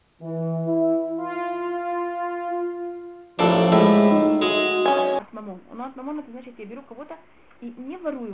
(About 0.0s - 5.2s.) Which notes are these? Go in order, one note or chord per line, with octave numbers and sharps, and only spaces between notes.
E3
E4
F4
A1 F3 A#3 D4 A4
A2 G#3 E5
D#4
G#3 F#4
C#4 G#5